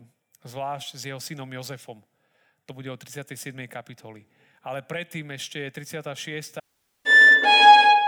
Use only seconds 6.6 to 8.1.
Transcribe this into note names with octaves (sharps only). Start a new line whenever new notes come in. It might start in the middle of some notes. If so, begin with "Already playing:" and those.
A6
G#5